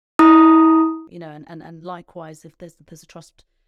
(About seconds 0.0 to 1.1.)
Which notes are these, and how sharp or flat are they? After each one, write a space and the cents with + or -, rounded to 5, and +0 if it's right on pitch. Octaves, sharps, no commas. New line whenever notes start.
E4 -35 A#5 +15 D#6 +0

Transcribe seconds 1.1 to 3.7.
You know, and and, and likewise if there's there's a trust